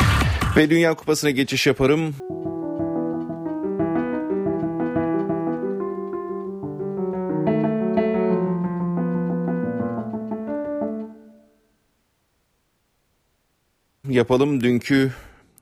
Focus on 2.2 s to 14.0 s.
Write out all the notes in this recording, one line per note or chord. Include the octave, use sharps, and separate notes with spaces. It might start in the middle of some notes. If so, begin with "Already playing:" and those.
Already playing: F#4
E3
E3
D4
E3
B3
B3
E3
D#4
G3
E3
B3
D#4
G3
E3
E3
B3
E3
G3
E3
B3
G3
F4
G3
F4
G3
G3
D3
G3
F#3
F#3
D#3
A3
A3
F#3
A3
F#3
F3
F3
F3
F3
B3
F3
B3
B3
A#2
A#2
A3
A3
A3
D4
D4
A3